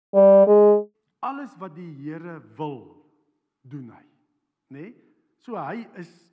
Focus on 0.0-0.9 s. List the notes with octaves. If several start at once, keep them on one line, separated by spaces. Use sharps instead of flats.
G3
G#3